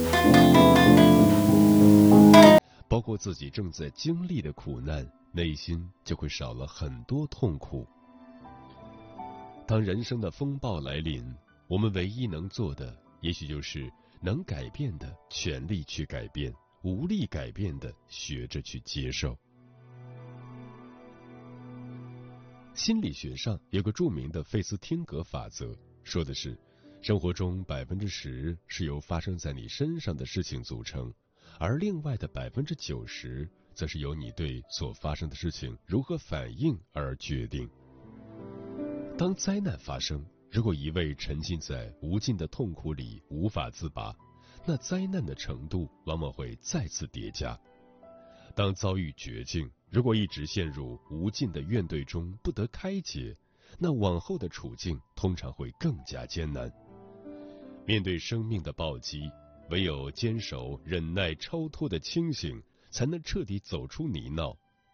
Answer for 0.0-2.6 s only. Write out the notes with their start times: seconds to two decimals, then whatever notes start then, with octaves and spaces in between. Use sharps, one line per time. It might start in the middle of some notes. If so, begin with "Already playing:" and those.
Already playing: E2
0.13 F4
0.24 C3 F3 A3 D4
0.34 F4
0.54 E2 E4
0.76 F4
0.86 C3 F3 A3 D4
0.97 E4
1.18 G#2
1.48 D#3 G#3
1.81 G#2
2.11 D#3 G#3
2.34 E4
2.42 F3 D#4